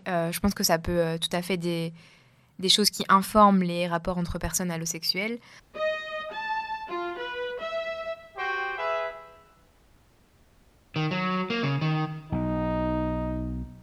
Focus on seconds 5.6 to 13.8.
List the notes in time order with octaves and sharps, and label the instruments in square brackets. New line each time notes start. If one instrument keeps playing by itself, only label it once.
[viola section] D#5
A5
F4
B4
E5
[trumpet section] F#4 G4 C5 G5
G#4 B4 E5
[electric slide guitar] D#3
F#3
A#3
C#3
D#3
[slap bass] B1 B2 [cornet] D#4